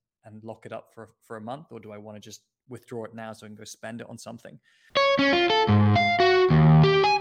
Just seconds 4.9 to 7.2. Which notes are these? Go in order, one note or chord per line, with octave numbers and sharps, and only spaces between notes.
C#5
C#4
F4
A4
G#2
F5
F#4
D#2
G4
G#5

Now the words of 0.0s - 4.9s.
and lock it up for for a month or do i want to just withdraw it now so i can go spend it on something?